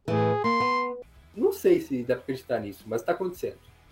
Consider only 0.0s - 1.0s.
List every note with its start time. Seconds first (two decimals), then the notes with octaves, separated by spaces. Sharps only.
0.08 A2 E3 G#4
0.44 A#3 C6
0.60 B3